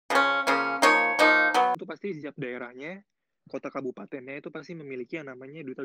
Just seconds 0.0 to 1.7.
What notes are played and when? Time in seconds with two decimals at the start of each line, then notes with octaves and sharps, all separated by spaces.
0.10 C#3 F3 C#4
0.47 C#3 F3 A#3 C#4
0.82 F3 A#3 D#4 C#5
1.19 F3 A#3 D#4
1.54 F#3 B3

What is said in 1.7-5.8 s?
itu pasti di setiap daerahnya kota kabupatennya itu pasti memiliki yang namanya duta